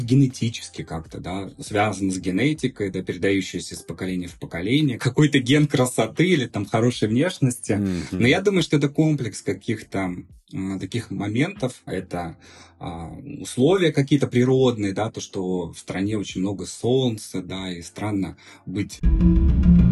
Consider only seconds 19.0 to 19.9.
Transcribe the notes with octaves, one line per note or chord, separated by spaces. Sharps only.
F#1 E4
F3 E4
D2
C#2 C#3
F3
F#2 B2